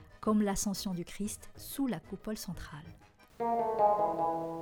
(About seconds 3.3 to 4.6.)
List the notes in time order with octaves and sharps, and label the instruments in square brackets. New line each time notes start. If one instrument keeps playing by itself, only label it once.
[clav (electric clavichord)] A#3
A3
G#3
E3
E3